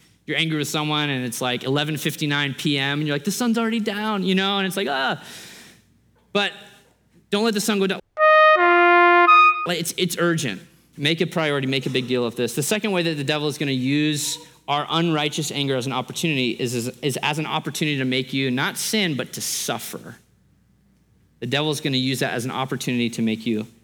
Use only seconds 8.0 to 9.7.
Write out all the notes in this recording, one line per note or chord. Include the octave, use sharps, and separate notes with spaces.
D#5
F4
D#6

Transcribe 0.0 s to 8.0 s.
you're angry with someone and it's like 11:59 p.m. and you're like the sun's already down, you know, and it's like ah. But don't let the sun go down.